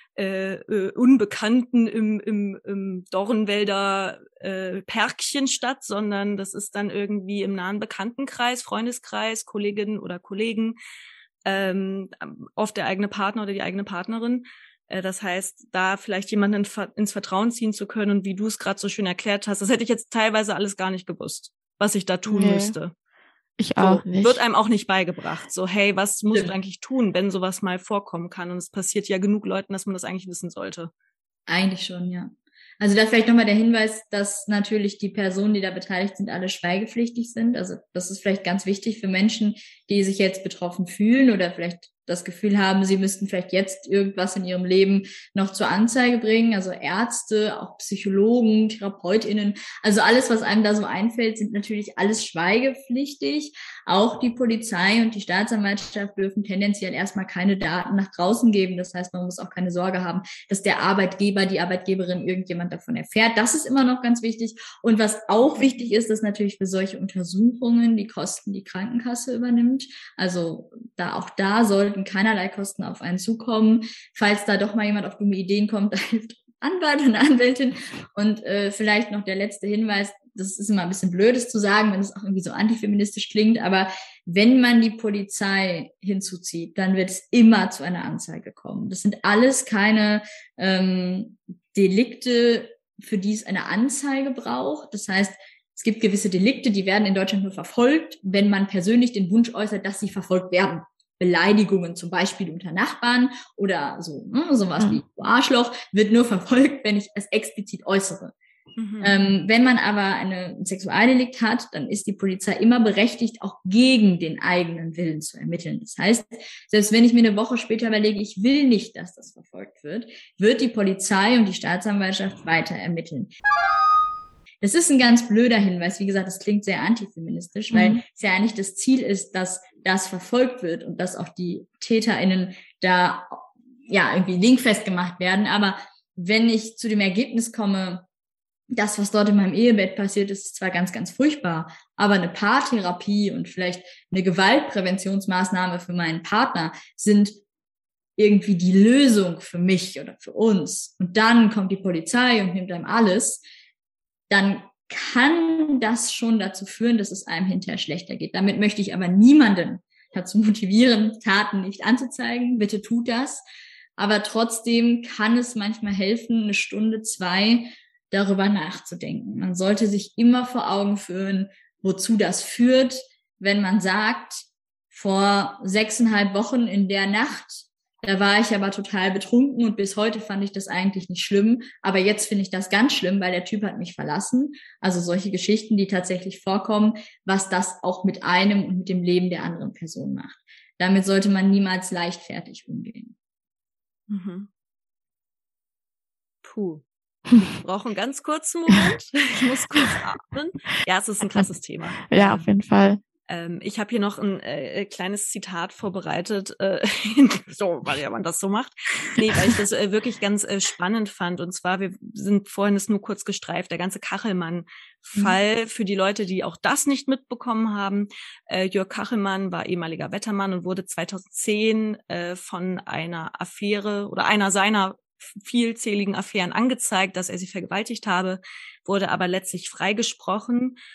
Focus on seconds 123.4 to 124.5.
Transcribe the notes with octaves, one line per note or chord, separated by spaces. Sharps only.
G#5
D6
F5
G5
D#6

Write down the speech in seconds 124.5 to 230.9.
Das ist ein ganz blöder Hinweis. Wie gesagt, das klingt sehr antifeministisch, mhm. weil es ja eigentlich das Ziel ist, dass das verfolgt wird und dass auch die TäterInnen da ja irgendwie linkfest gemacht werden. Aber wenn ich zu dem Ergebnis komme, das, was dort in meinem Ehebett passiert ist, ist zwar ganz, ganz furchtbar, aber eine Paartherapie und vielleicht eine Gewaltpräventionsmaßnahme für meinen Partner sind irgendwie die Lösung für mich oder für uns. Und dann kommt die Polizei und nimmt einem alles, dann kann das schon dazu führen, dass es einem hinterher schlechter geht. Damit möchte ich aber niemanden dazu motivieren, Taten nicht anzuzeigen. Bitte tut das. Aber trotzdem kann es manchmal helfen, eine Stunde, zwei darüber nachzudenken. Man sollte sich immer vor Augen führen, wozu das führt, wenn man sagt, vor sechseinhalb Wochen in der Nacht, da war ich aber total betrunken und bis heute fand ich das eigentlich nicht schlimm, aber jetzt finde ich das ganz schlimm, weil der Typ hat mich verlassen. Also solche Geschichten, die tatsächlich vorkommen, was das auch mit einem und mit dem Leben der anderen Person macht. Damit sollte man niemals leichtfertig umgehen. Mhm. Puh. Ich brauche einen ganz kurzen Moment. Ich muss kurz atmen. Ja, es ist ein krasses Thema. Ja, auf jeden Fall. Ähm, ich habe hier noch ein äh, kleines Zitat vorbereitet, äh, so, weil ja man das so macht. Nee, weil ich das äh, wirklich ganz äh, spannend fand. Und zwar, wir sind vorhin es nur kurz gestreift, der ganze Kachelmann-Fall. Mhm. Für die Leute, die auch das nicht mitbekommen haben, äh, Jörg Kachelmann war ehemaliger Wettermann und wurde 2010 äh, von einer Affäre oder einer seiner vielzähligen Affären angezeigt, dass er sie vergewaltigt habe, wurde aber letztlich freigesprochen